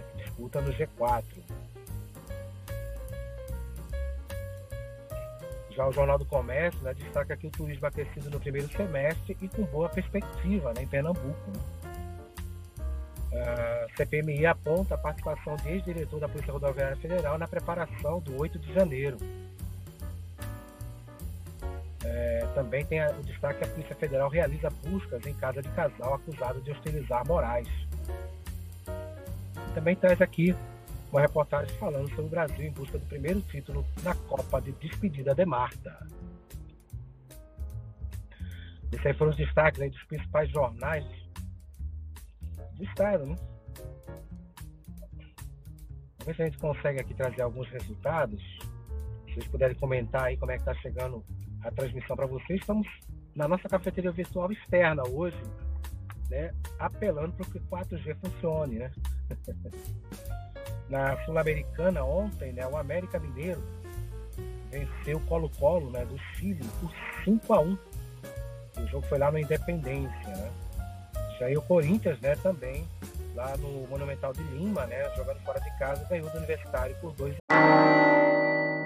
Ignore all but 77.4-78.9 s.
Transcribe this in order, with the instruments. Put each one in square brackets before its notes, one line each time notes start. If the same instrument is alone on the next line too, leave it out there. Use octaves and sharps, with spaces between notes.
[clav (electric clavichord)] D#3 F#3 C4 [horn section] D4 [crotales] B6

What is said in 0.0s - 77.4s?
que disputa no G4. Já o Jornal do Comércio né, destaca que o turismo aquecido no primeiro semestre e com boa perspectiva né, em Pernambuco. A CPMI aponta a participação de ex-diretor da Polícia Rodoviária Federal na preparação do 8 de janeiro. É, também tem o destaque que a Polícia Federal realiza buscas em casa de casal acusado de hostilizar Moraes. Também traz aqui uma reportagem falando sobre o Brasil em busca do primeiro título na Copa de Despedida de Marta. Esses aí foram os destaques dos principais jornais do Estado, né? Vamos ver se a gente consegue aqui trazer alguns resultados. Se vocês puderem comentar aí como é que está chegando a transmissão para vocês. Estamos na nossa cafeteria virtual externa hoje, né, apelando para que o 4G funcione. Né? na Sul-Americana ontem, né, o América Mineiro venceu o Colo-Colo né, do Chile por 5 a 1 O jogo foi lá no Independência. Né? Já aí o Corinthians né, também, lá no Monumental de Lima, né, jogando fora de casa, ganhou do Universitário por 2